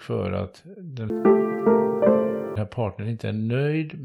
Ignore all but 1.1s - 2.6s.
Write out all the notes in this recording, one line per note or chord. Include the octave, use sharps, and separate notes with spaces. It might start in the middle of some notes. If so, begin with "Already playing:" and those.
Already playing: A3 F4
A3 G4
A3 A#4
D5
A3 C5